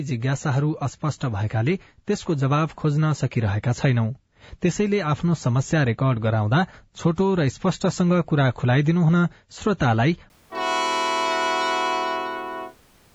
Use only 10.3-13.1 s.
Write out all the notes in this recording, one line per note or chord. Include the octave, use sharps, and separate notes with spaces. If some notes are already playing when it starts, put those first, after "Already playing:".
C3 A3 E4 F#4